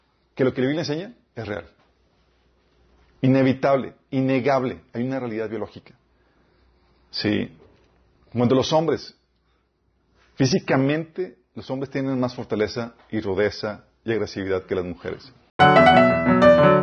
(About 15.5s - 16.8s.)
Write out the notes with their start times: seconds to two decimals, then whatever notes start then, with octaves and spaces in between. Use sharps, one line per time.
15.59 D3 F#3 F#5
15.76 E2 E5
15.86 F#5
15.92 B2 F#3 E5
16.10 E2
16.26 B2 F#3
16.42 E2 D5
16.58 D3
16.63 F#3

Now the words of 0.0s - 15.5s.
que lo que la Biblia enseña es real. Inevitable, innegable. Hay una realidad biológica. Sí. Cuando los hombres, físicamente, los hombres tienen más fortaleza y rudeza y agresividad que las mujeres.